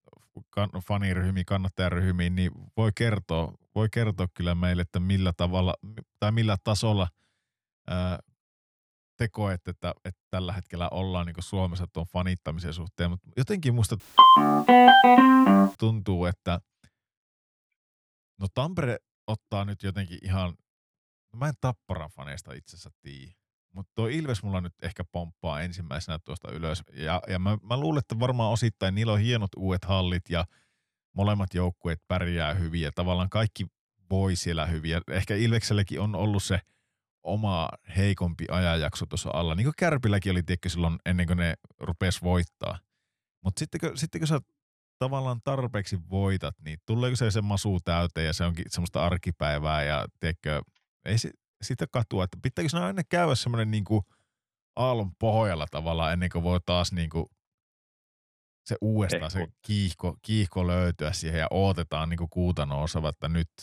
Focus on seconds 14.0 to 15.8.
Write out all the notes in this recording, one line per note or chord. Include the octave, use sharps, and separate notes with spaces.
C6
D2
B3
G5
B3
C4
G2